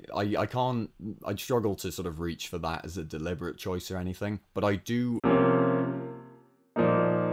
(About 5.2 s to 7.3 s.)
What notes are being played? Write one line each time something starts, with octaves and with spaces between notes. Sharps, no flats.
C3 F3 A#3 C#4
A#2 F3 A#3 D#4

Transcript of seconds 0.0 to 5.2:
I I can't. I struggle to sort of reach for that as a deliberate choice or anything. But I do.